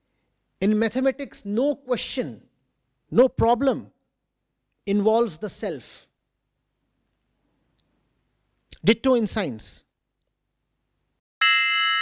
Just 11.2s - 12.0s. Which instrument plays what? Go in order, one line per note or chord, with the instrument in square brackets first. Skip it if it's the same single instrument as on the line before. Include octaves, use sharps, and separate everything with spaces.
[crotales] E6 G#6 A#6 C7 E7 F#7